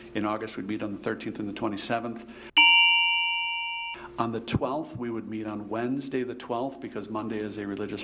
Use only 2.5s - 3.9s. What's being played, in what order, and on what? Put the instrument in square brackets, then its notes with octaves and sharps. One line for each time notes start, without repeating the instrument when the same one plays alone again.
[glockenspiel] A#5 D7 F7 F#7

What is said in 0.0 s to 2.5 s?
In August, we'd meet on the 13th and the 27th.